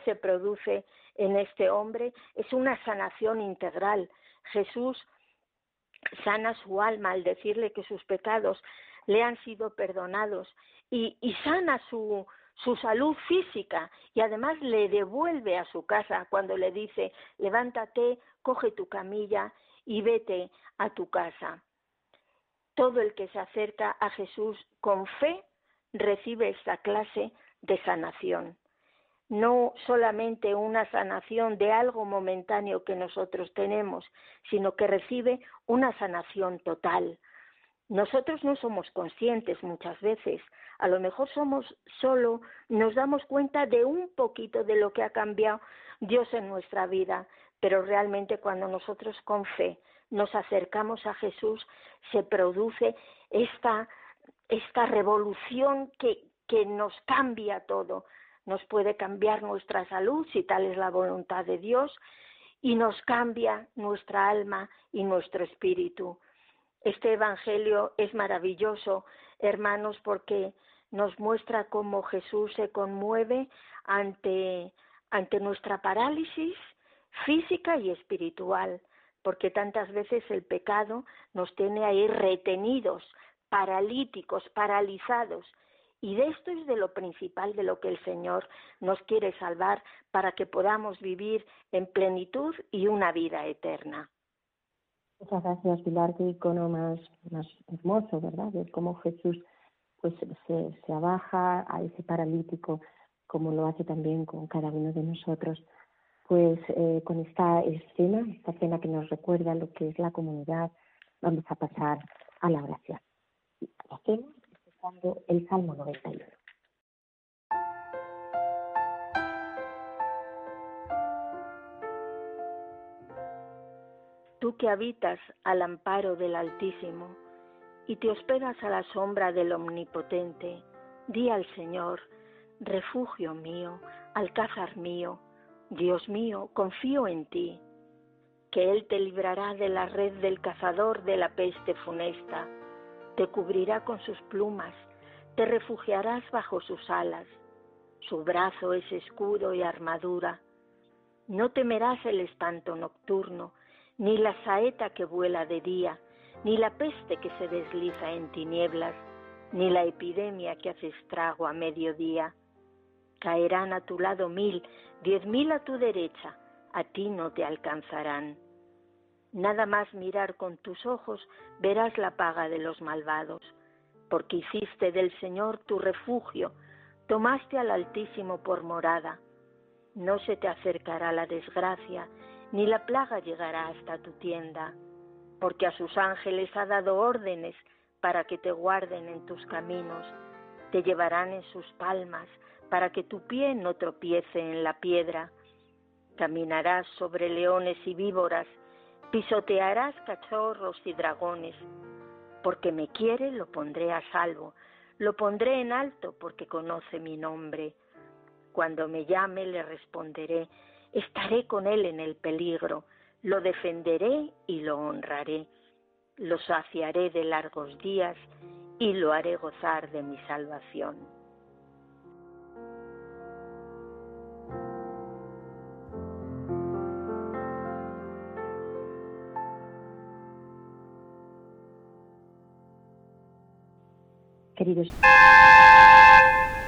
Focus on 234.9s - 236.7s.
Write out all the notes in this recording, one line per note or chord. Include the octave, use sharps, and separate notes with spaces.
C5 G#5 A5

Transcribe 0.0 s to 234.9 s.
se produce en este hombre es una sanación integral. Jesús sana su alma al decirle que sus pecados le han sido perdonados y, sana su salud física y además le devuelve a su casa cuando le dice levántate, coge tu camilla y vete a tu casa. Todo el que se acerca a Jesús con fe recibe esta clase de sanación. No solamente una sanación de algo momentáneo que nosotros tenemos, sino que recibe una sanación total. Nosotros no somos conscientes muchas veces, a lo mejor somos solo, nos damos cuenta de un poquito de lo que ha cambiado Dios en nuestra vida, pero realmente cuando nosotros con fe nos acercamos a Jesús, se produce esta esta revolución que, que nos cambia todo. Nos puede cambiar nuestra salud, si tal es la voluntad de Dios, y nos cambia nuestra alma y nuestro espíritu. Este Evangelio es maravilloso, hermanos, porque nos muestra cómo Jesús se conmueve ante, ante nuestra parálisis física y espiritual, porque tantas veces el pecado nos tiene ahí retenidos, paralíticos, paralizados. Y de esto es de lo principal de lo que el Señor nos quiere salvar para que podamos vivir en plenitud y una vida eterna. Muchas gracias, Pilar, qué icono más, hermoso, ¿verdad? De cómo Jesús pues se, se abaja a ese paralítico, como lo hace también con cada uno de nosotros. Pues eh, con esta escena, esta escena que nos recuerda lo que es la comunidad, vamos a pasar a la oración hacemos el Salmo 91. Tú que habitas al amparo del Altísimo y te hospedas a la sombra del Omnipotente, di al Señor, refugio mío, alcázar mío, Dios mío, confío en ti, que Él te librará de la red del cazador de la peste funesta te cubrirá con sus plumas, te refugiarás bajo sus alas. Su brazo es escudo y armadura. No temerás el espanto nocturno, ni la saeta que vuela de día, ni la peste que se desliza en tinieblas, ni la epidemia que hace estrago a mediodía. Caerán a tu lado mil, diez mil a tu derecha, a ti no te alcanzarán. Nada más mirar con tus ojos verás la paga de los malvados, porque hiciste del Señor tu refugio, tomaste al Altísimo por morada. No se te acercará la desgracia, ni la plaga llegará hasta tu tienda, porque a sus ángeles ha dado órdenes para que te guarden en tus caminos, te llevarán en sus palmas, para que tu pie no tropiece en la piedra. Caminarás sobre leones y víboras, Pisotearás cachorros y dragones. Porque me quiere, lo pondré a salvo. Lo pondré en alto porque conoce mi nombre. Cuando me llame, le responderé. Estaré con él en el peligro. Lo defenderé y lo honraré. Lo saciaré de largos días y lo haré gozar de mi salvación. Queridos